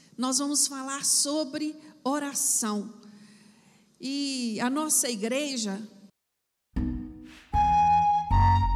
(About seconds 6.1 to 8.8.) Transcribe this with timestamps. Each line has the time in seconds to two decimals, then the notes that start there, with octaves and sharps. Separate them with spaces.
6.76 B3 D#4
7.54 E2 G#5
8.31 F#1 A#5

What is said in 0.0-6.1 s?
nós vamos falar sobre oração. E a nossa igreja,